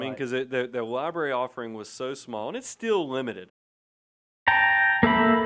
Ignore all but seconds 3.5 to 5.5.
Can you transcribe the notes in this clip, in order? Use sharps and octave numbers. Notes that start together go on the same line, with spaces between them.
G5 A5 A#5
A#3 A4 E5 B5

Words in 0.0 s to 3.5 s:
mean, because their, their library offering was so small, and it's still limited.